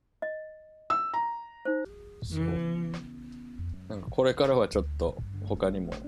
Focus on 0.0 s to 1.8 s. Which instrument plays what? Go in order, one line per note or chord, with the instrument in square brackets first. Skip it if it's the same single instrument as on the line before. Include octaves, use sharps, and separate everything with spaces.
[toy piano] D#5
[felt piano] E6
A#5
[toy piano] D#4 C5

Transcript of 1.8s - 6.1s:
そう。うん。なんかこれからはちょっと他にも